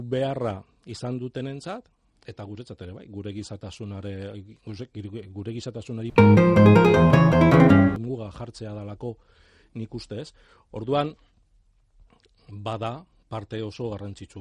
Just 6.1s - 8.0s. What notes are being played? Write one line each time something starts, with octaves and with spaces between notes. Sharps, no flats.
G#2 A#4
F3 C5
G#2 C5
G#4
F3 A#4
G#4
E2 C5
C#3 E3 C#5
E2 C5
E4
C#3 E3 C#4
C4
G2 C#4